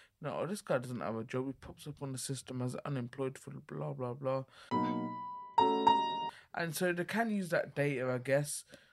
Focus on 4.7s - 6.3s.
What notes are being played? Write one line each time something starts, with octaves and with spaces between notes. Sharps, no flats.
B2 F#3 A#3 D#4 B5
A3 C#4 F#4 A4 A#5
A#5